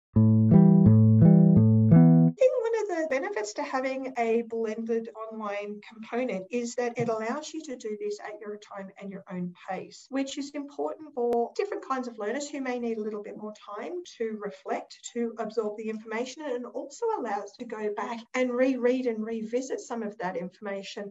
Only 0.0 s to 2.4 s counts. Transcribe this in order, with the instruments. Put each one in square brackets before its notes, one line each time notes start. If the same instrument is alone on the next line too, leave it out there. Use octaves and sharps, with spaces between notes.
[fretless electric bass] A2
E3 G3
A2
E3 G3
A2
E3 B3